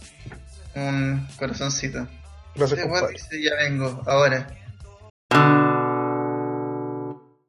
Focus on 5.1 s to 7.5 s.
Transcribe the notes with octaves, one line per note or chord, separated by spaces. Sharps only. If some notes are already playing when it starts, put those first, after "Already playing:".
B2 D3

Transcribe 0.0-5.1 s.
Un corazoncito. Gracias, dice, ya vengo, ahora.